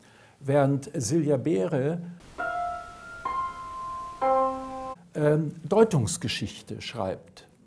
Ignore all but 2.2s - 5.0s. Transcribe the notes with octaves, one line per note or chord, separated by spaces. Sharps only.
E5 F5
C6
C4 C6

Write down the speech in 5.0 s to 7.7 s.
ähm, Deutungsgeschichte schreibt.